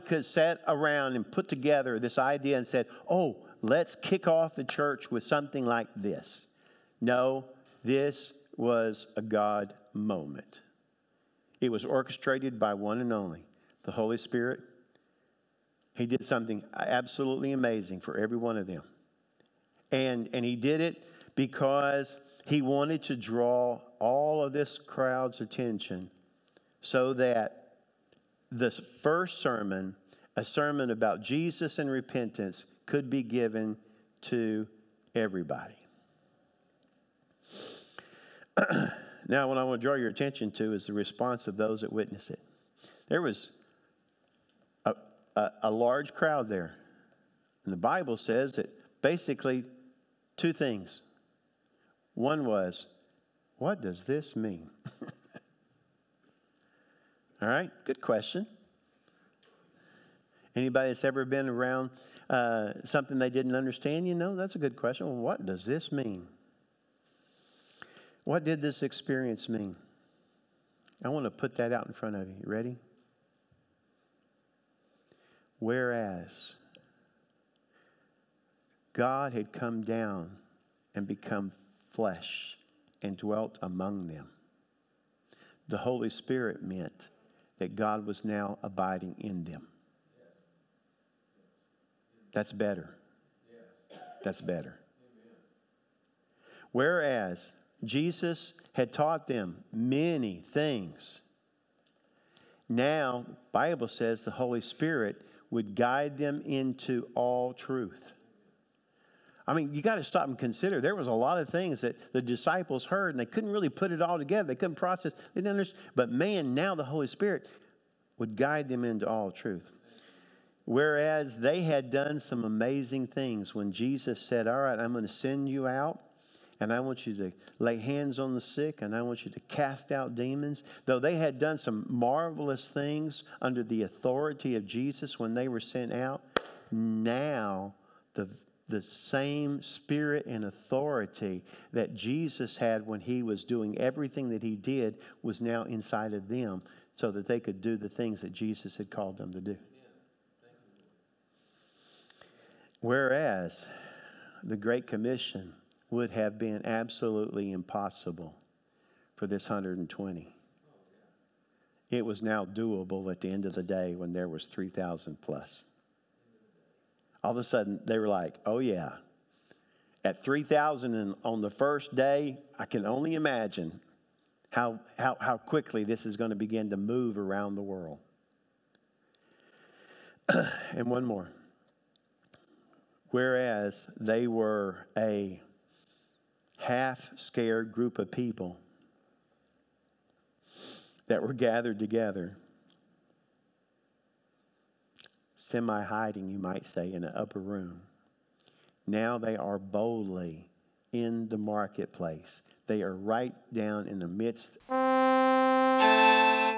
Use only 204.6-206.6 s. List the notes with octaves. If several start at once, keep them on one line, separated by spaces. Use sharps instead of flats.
C4
A3 A5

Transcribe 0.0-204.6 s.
could sit around and put together this idea and said, "Oh, let's kick off the church with something like this." No, this was a God moment. It was orchestrated by one and only the Holy Spirit. He did something absolutely amazing for every one of them. And, and he did it because he wanted to draw all of this crowd's attention so that this first sermon, a sermon about Jesus and repentance, could be given to everybody. now, what I want to draw your attention to is the response of those that witness it. There was a, a, a large crowd there. And the Bible says that basically two things one was, what does this mean? All right, good question. Anybody that's ever been around uh, something they didn't understand, you know, that's a good question. Well, what does this mean? What did this experience mean? I want to put that out in front of you. You ready? Whereas God had come down and become flesh and dwelt among them. The Holy Spirit meant that God was now abiding in them. That's better. That's better. Whereas Jesus had taught them many things. Now, Bible says the Holy Spirit would guide them into all truth. I mean, you got to stop and consider. There was a lot of things that the disciples heard, and they couldn't really put it all together. They couldn't process. They didn't understand. But man, now the Holy Spirit would guide them into all truth. Whereas they had done some amazing things when Jesus said, All right, I'm going to send you out and I want you to lay hands on the sick, and I want you to cast out demons. Though they had done some marvelous things under the authority of Jesus when they were sent out, now the, the same spirit and authority that Jesus had when he was doing everything that he did was now inside of them so that they could do the things that Jesus had called them to do. Whereas the Great Commission would have been absolutely impossible for this 120. It was now doable at the end of the day when there was 3,000 plus. All of a sudden, they were like, oh, yeah. At 3,000 on the first day, I can only imagine how, how, how quickly this is going to begin to move around the world. and one more. Whereas they were a half scared group of people that were gathered together, semi hiding, you might say, in an upper room. Now they are boldly in the marketplace. They are right down in the midst